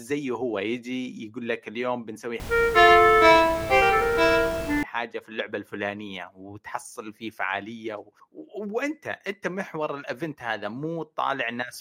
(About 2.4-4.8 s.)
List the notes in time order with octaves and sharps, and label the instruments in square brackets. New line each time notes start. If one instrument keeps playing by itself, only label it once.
[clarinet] A#4
[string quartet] F4 [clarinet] A4
[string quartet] E4
[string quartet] G4 [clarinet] C5
[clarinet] A#4
A4
A#4
[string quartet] E4
[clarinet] D4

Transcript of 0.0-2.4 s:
زيه هو يجي يقول لك اليوم بنسوي